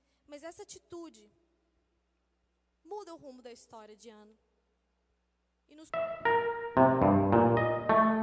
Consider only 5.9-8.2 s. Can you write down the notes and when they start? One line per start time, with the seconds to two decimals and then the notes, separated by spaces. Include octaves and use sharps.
5.94 E5
6.25 A#4
6.77 C3
7.02 G2
7.32 A#2
7.57 D#5
7.89 A3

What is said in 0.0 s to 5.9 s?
Mas essa atitude muda o rumo da história de Ana. E nos